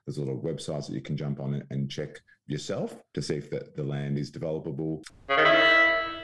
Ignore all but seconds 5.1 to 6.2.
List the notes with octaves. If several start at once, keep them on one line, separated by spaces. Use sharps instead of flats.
C#3
D#3
E4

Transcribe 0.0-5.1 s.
There's a lot of websites that you can jump on and check yourself to see if the, the land is developable.